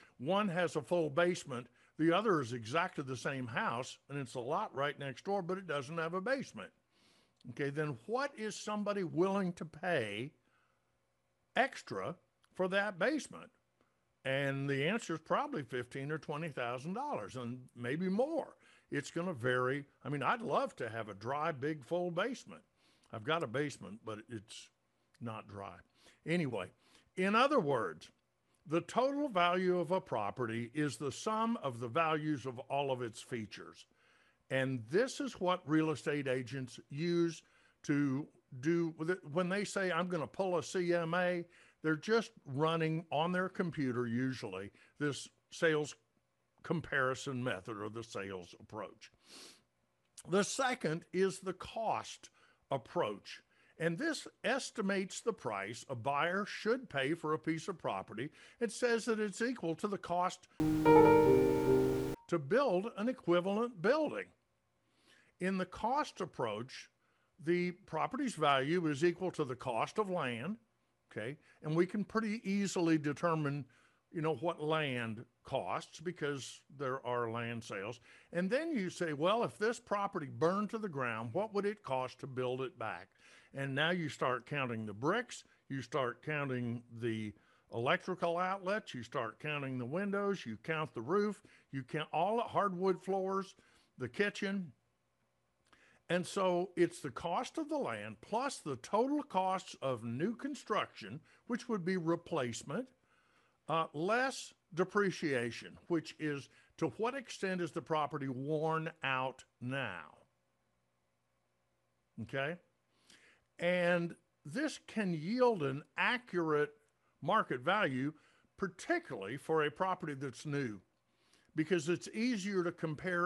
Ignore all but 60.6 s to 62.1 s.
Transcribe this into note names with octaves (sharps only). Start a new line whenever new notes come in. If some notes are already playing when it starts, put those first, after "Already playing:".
Already playing: D#3
D#3 A#4
A4
A#4
C3
C3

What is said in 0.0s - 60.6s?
One has a full basement, the other is exactly the same house and it's a lot right next door, but it doesn't have a basement. Okay, then what is somebody willing to pay extra for that basement? And the answer is probably fifteen or twenty thousand dollars, and maybe more. It's going to vary. I mean, I'd love to have a dry, big, full basement. I've got a basement, but it's not dry. Anyway, in other words, the total value of a property is the sum of the values of all of its features. And this is what real estate agents use to do when they say, I'm going to pull a CMA, they're just running on their computer, usually, this sales comparison method or the sales approach. The second is the cost approach. And this estimates the price a buyer should pay for a piece of property. It says that it's equal to the cost